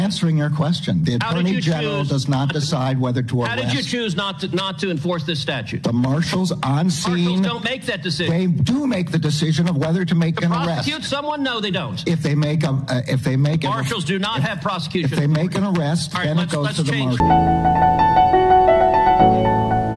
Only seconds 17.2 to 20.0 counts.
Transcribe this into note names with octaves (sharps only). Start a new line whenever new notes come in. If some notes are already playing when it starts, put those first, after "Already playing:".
Already playing: E2 C#3 E3 A3 A5
F#5
F#5
F#5
A5
F#5
A5
F#5
F#4
F#5
E5
F#5
A5
F#5
A1 A2 F#3 A3 F#5
A5
F#5